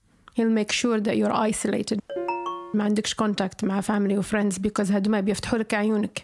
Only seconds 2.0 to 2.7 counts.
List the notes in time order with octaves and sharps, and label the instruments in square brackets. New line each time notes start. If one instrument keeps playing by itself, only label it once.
[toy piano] C#5
[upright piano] F4
[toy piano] A#5
C#6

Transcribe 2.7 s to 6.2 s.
ما عندكش contact مع family و friends because هدول بيفتحوا لك عيونك.